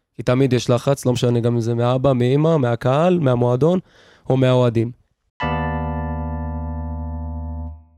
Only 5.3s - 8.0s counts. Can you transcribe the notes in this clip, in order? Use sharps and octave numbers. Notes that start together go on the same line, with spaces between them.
D#2 B3 D5 F5 A5 B5